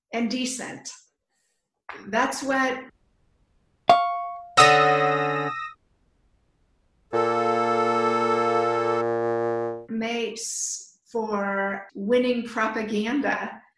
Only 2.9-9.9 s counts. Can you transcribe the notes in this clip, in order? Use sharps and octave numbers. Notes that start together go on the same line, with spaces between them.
F5 C#6
D3 C#4 F#5 D#6 E6 A#6
A#2 A#3 A4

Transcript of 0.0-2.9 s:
and decent. That's what